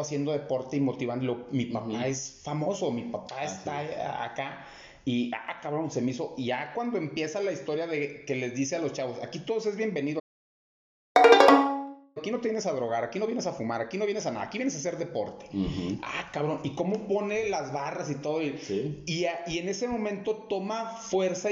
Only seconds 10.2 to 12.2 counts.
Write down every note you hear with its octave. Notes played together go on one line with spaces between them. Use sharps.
F#5
A#4
G4
C#5
C#4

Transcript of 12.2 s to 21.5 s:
aquí no te vienes a drogar, aquí no vienes a fumar, aquí no vienes a nada, aquí vienes a hacer deporte. Ujú. Ah, cabrón, y cómo pone las barras y todo. Y, Sí. y, a- y en ese momento toma fuerza